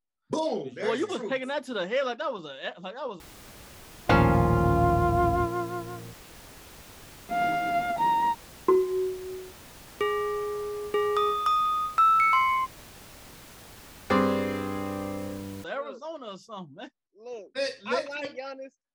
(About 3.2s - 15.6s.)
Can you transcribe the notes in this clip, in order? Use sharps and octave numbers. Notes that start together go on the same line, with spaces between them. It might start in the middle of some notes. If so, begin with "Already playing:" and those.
D#1 A1 D#2 A#2 F3 C#4 F4 F5
F5
A#5
F#4
G#4
G#4
D#6
D#6
E6
C#7
C6
G2 C4 G#4 D5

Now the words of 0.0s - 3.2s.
Boom. Boy, you was taking that to the head like that was a like that was